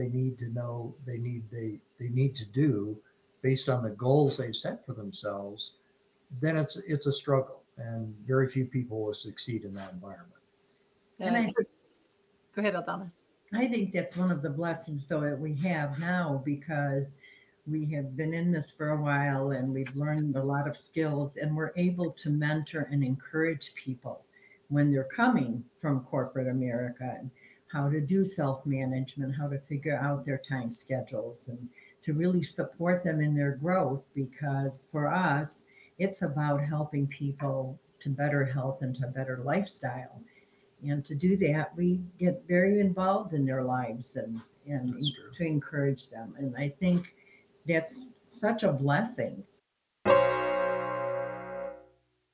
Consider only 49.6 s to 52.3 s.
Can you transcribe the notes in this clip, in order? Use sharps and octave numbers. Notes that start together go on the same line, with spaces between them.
B1 C5 C#5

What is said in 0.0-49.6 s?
they need to know they need they they need to do based on the goals they've set for themselves, then it's it's a struggle, and very few people will succeed in that environment. And I- go ahead, Aldona. I think that's one of the blessings, though, that we have now because we have been in this for a while and we've learned a lot of skills and we're able to mentor and encourage people when they're coming from corporate America and how to do self management, how to figure out their time schedules, and to really support them in their growth because for us, it's about helping people to better health and to better lifestyle. And to do that, we get very involved in their lives and, and to encourage them. And I think that's such a blessing